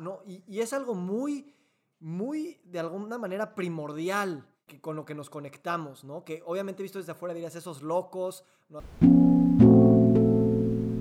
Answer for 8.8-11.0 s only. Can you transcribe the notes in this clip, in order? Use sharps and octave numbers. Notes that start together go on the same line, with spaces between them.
F3 B3 C#4
A#2 A3 C4 F#4
A4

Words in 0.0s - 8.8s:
¿no? Y, y es algo muy muy, de alguna manera, primordial que con lo que nos conectamos, ¿no? Que obviamente visto desde afuera dirías esos locos, ¿no?